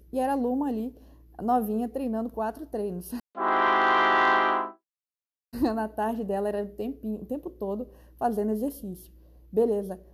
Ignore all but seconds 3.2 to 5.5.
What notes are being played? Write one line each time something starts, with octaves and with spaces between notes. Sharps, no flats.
G#3 C4 D#4 E4 F#4 G4